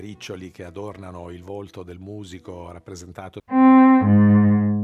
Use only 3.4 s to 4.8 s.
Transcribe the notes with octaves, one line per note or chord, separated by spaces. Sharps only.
C4
G#2